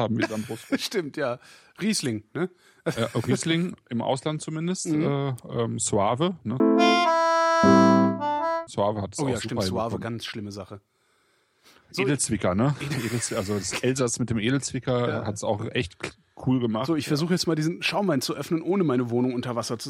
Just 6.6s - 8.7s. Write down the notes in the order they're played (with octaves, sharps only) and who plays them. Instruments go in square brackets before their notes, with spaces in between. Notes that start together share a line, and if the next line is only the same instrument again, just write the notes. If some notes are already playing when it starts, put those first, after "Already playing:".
Already playing: [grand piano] A3 C4 E4
[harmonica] F4
E4
[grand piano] A2 G3 C4 G4
[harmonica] D4
E4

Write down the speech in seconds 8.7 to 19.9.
Suave hat es Mhm. Oh auch ja, stimmt, Suave, ganz schlimme Sache. Edelzwicker, ne? Edelzwicker, also das Elsass mit dem Edelzwicker Ja. hat es auch echt cool gemacht. So, ich versuche jetzt mal diesen Schaumwein zu öffnen, ohne meine Wohnung unter Wasser zu